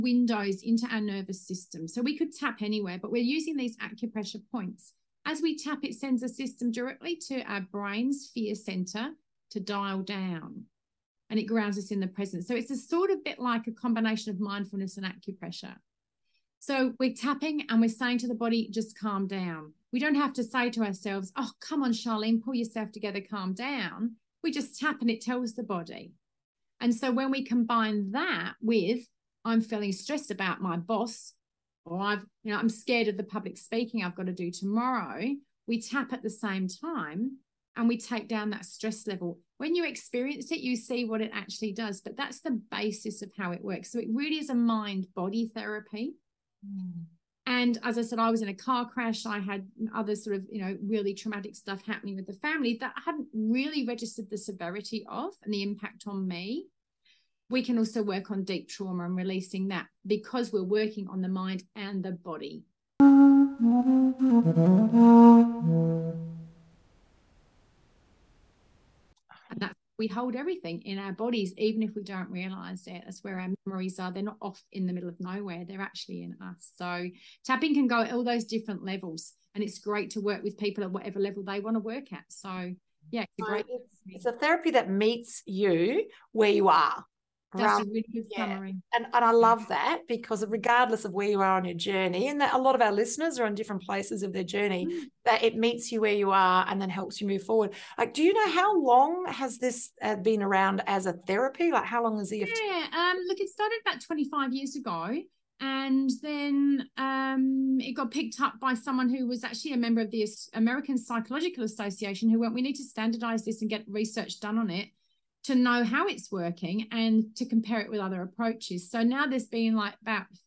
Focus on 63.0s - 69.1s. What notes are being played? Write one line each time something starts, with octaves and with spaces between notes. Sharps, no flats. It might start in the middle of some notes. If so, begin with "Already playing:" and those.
Already playing: C#4
A#3
B3
C4
C4
A#3
E3
E3
F#3
A3
A#3
E3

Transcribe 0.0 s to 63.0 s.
windows into our nervous system. So we could tap anywhere, but we're using these acupressure points. As we tap, it sends a system directly to our brain's fear center to dial down and it grounds us in the present. So it's a sort of bit like a combination of mindfulness and acupressure. So we're tapping and we're saying to the body, just calm down. We don't have to say to ourselves, oh, come on, Charlene, pull yourself together, calm down. We just tap and it tells the body. And so when we combine that with, I'm feeling stressed about my boss, or I've, you know, I'm scared of the public speaking I've got to do tomorrow, we tap at the same time and we take down that stress level. When you experience it, you see what it actually does. But that's the basis of how it works. So it really is a mind body therapy. Mm. And as I said, I was in a car crash. I had other sort of, you know, really traumatic stuff happening with the family that I hadn't really registered the severity of and the impact on me we can also work on deep trauma and releasing that because we're working on the mind and the body.